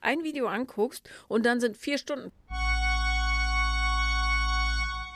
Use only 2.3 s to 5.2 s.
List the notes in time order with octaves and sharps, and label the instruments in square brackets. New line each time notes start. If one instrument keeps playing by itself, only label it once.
[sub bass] A1 [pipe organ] F#5 C#6